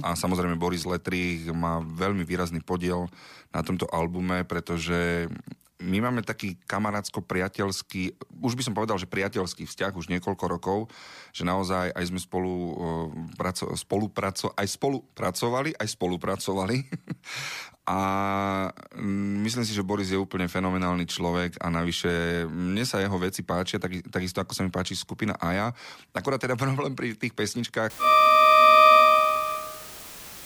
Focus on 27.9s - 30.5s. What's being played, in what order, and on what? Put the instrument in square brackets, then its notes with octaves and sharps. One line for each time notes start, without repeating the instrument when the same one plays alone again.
[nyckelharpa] D#5 D6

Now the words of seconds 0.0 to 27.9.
A samozrejme Boris Letrich má veľmi výrazný podiel na tomto albume, pretože my máme taký kamarátsko-priateľský, už by som povedal, že priateľský vzťah už niekoľko rokov, že naozaj aj sme spolu, uh, praco, spolupraco, aj spolupracovali, aj spolupracovali. a mm, myslím si, že Boris je úplne fenomenálny človek a navyše mne sa jeho veci páčia, tak, takisto ako sa mi páči skupina Aja. Akorát teda problém pri tých pesničkách,